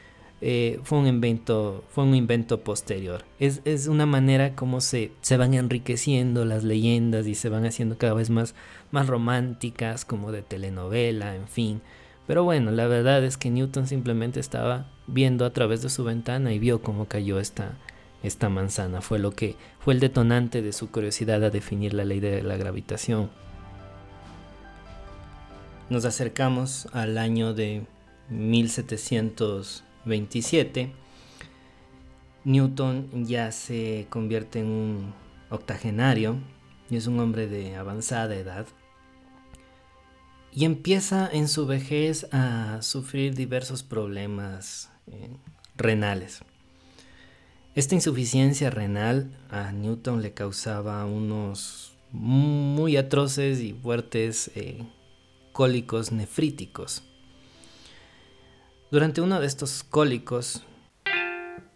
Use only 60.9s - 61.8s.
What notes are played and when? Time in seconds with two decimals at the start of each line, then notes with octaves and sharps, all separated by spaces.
61.06 G4
61.10 F5
61.13 F4
61.16 A5